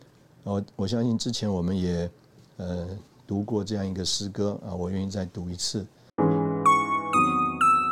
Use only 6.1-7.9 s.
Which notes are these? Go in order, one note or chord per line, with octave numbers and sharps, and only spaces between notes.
G#2 E3 G#3 C#4
C#6
E2 D#3 F#3 C4 F#4 D#6
E6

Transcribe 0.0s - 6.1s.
我我相信之前我们也呃读过这样一个诗歌啊，我愿意再读一次，